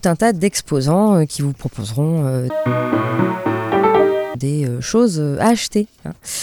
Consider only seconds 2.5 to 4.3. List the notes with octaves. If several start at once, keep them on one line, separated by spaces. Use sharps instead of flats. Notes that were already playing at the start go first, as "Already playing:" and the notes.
Already playing: D#4
B2
A2
F#3
A2
G3 G4
A4
D#4 G4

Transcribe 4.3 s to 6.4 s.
des choses à acheter.